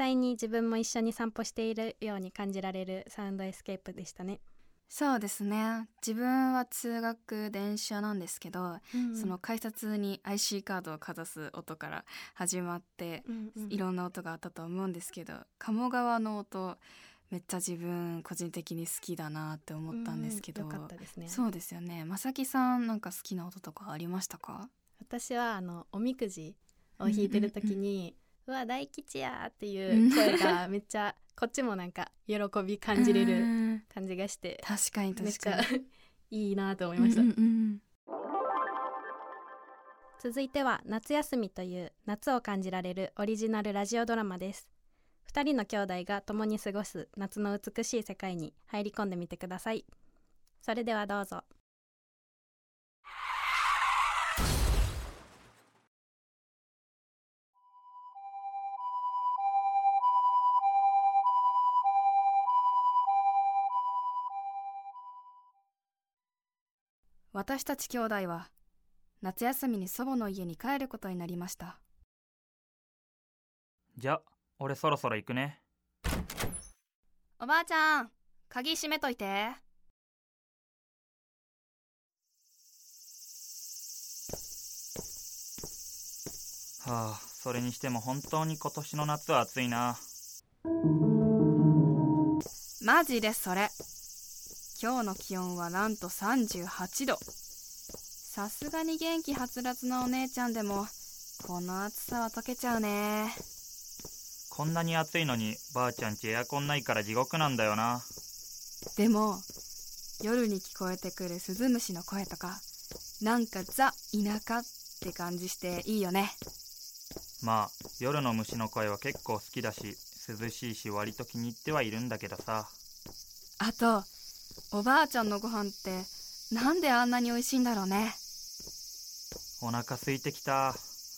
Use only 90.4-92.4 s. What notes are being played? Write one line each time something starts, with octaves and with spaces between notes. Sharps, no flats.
E4
D#3
A3
A3
D#3
D#3
C#3
D#4
D#4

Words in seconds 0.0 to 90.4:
実際に自分も一緒に散歩しているように感じられるサウンドスケープでしたね。そうですね。自分は通学電車なんですけど、うんその改札に IC カードをかざす音から 始まって、うんうん。いろんな音があったと思うんですけど鴨川の音めっちゃ自分個人的に好きだなって思ったんですけど、うんよかったですね。そうですよね。まさきさんなんか好きな音とかありましたか？私はあのおみくじを引いてる時に「うわ大吉や!」っていう声がめっちゃこっちもなんか喜び感じれうるん。感じがして確かにめっちゃ確かにいいなと思いました、うんうんうん。続いては夏休みという夏を感じられるオリジナルラジオドラマです。二人の兄弟が共に過ごす夏の美しい世界に入り込んでみてください。それではどうぞ私たち兄弟は夏休みに祖母の家に帰ることになりました。じゃ俺そろそろ行くね。おばあちゃん鍵閉めといて。はあそれにしても本当に今年の夏は暑いな。